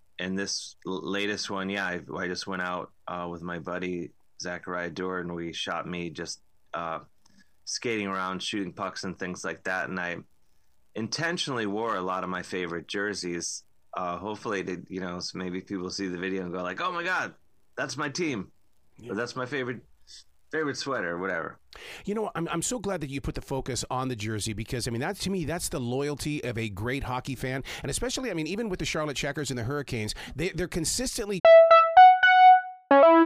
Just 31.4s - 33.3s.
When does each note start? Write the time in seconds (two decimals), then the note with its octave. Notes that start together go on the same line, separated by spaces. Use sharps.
31.45 E5
31.71 E5
31.97 F#5
32.23 F#5
32.91 C#4
33.03 E4